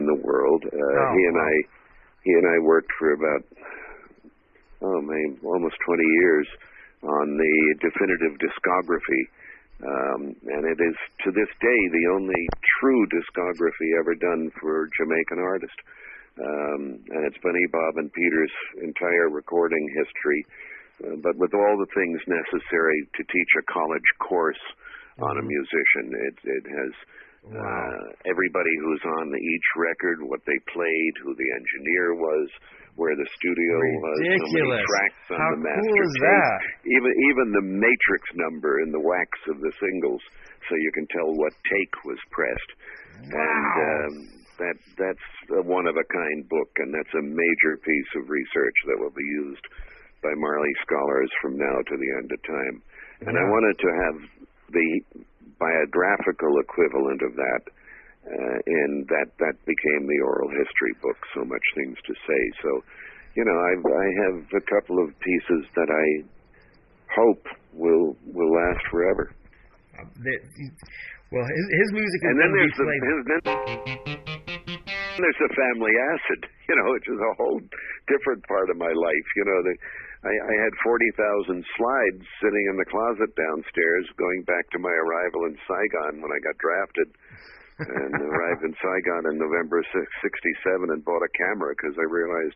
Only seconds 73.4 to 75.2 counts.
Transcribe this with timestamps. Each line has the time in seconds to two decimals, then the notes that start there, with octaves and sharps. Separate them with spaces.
73.46 D3 G#4 C5 G5 A#5
73.67 A#2
73.86 C3
74.06 D3
74.27 D#3
74.48 F3
74.68 F3
74.88 G3